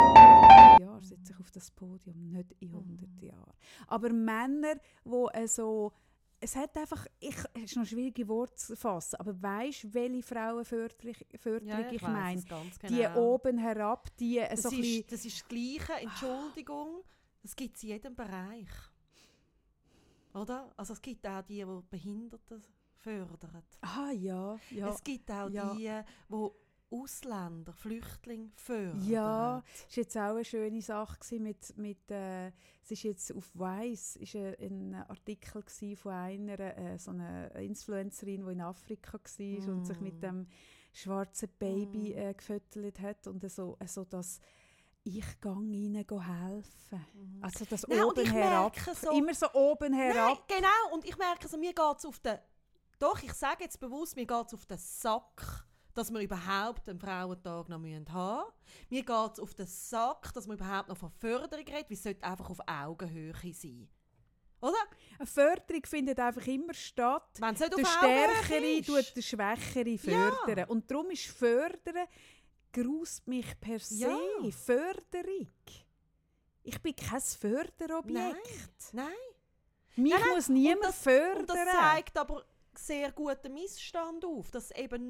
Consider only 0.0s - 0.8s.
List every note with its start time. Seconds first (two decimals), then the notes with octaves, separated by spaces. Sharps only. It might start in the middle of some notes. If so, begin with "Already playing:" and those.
Already playing: A#5
0.16 A5
0.43 A5
0.50 G5
0.58 A5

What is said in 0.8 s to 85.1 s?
Jahren sitze ich auf das Podium, nicht in 100 Jahren. Aber Männer, die äh, so, es hat einfach, ich, es ist noch schwierige Worte zu fassen, aber weißt welche Frauenförderung Förderung ich weiss meine? ganz Die genau. oben herab, die äh, das, so ein bisschen, ist, das ist das Gleiche, Entschuldigung, das gibt es in jedem Bereich. Oder? Also es gibt auch die, die Behinderte fördern. ah ja, ja. Es gibt auch ja. die, die Ausländer, Flüchtlinge fördern. Ja, es war jetzt auch eine schöne Sache mit, mit äh, es ist jetzt auf Weiss ist ein, Artikel von einer, äh, so einer Influencerin, die in Afrika war und sich Mm. mit dem schwarzen Baby äh, gefüttert hat und so, so das ich gehe ihnen helfen. Also das Mhm. Nein, und oben ich herab, so- immer so oben herab. Nein, genau. Und ich merke, so, mir geht es auf den... Doch, ich sage jetzt bewusst, mir geht es auf den Sack, dass wir überhaupt einen Frauentag noch haben müssen. Mir geht es auf den Sack, dass man überhaupt noch von Förderung redet, weil es sollte einfach auf Augenhöhe sein. Oder? Eine Förderung findet einfach immer statt. Wenn es nicht Der auf Stärkere tut der Schwächere fördern. Und darum ist Fördern grust mich per se. Ja. Förderung. Ich bin kein Förderobjekt. Nein. Mich Nein, nein, muss niemand und das, fördern. Und das zeigt aber sehr guten Missstand auf, dass es eben